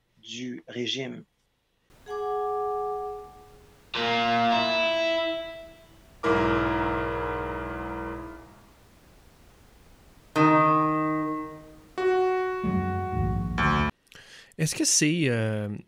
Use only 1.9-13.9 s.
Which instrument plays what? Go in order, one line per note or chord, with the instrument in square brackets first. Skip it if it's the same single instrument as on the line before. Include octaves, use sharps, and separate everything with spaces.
[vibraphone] G#4 F#5 G#5 D6
[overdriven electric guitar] A#2 A#3
E4
[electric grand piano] B1 G#2 E4 A#4 D6
[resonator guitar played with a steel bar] D#3
[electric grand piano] F#4
[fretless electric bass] F#2 F#3 G#3
A#1 D#2 G#2
[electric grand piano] D2